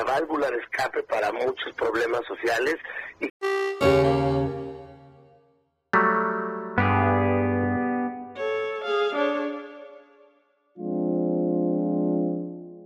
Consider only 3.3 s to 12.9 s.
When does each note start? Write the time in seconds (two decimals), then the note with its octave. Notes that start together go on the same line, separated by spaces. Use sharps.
3.42 G4
3.81 D#2 C#3 C#4 G4
4.03 A#3
5.93 F#3 G3 A3
6.78 G2 B3 G4 G#4
8.37 A4 C#5
8.85 G#4 F5
9.15 D4 C#5
10.78 F3 G#3 C4 D4 F4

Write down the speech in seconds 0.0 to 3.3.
válvula de escape para muchos problemas sociales y